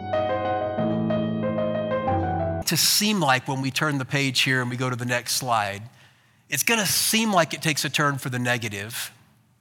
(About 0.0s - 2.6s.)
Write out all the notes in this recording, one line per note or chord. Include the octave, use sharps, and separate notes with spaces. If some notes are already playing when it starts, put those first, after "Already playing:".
Already playing: G2 F#3 F#5
D#5
C5
F#5
D#5
A2 E3 D#5
D#5
C5
D#5
D#5
C5
F#2 E3 G5
F#5
E5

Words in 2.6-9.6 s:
to seem like when we turn the page here and we go to the next slide, it's going to seem like it takes a turn for the negative,